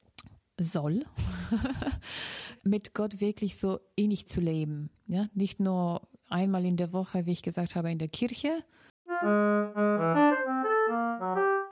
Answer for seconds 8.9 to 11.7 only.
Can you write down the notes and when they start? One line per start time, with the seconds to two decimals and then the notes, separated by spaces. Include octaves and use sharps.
9.08 F4
9.23 G#3
9.75 G#3
9.98 E3
10.15 D4
10.31 C5
10.46 C4
10.64 A4
10.89 A#3
11.19 F#3
11.36 G4